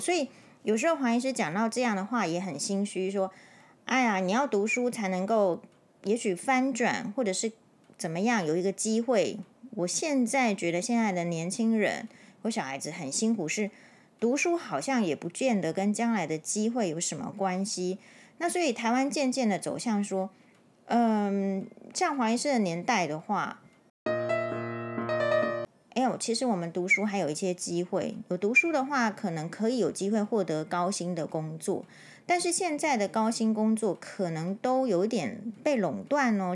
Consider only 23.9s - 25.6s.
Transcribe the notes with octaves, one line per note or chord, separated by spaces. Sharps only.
A#2 D#5
E5
A#2
A#2
D#5
D5
D#5
A#2 D#5